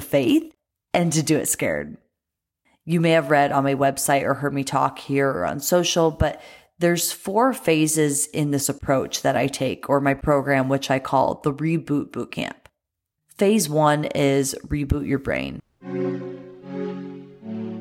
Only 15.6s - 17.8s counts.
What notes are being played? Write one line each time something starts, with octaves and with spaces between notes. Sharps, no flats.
C3 F#3 C#4 F#4 C5
C#3 F#3 C#4 G#4
A2 F#3 A3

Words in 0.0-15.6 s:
faith and to do it scared. You may have read on my website or heard me talk here or on social, but there's four phases in this approach that I take or my program, which I call the reboot bootcamp. Phase one is reboot your brain.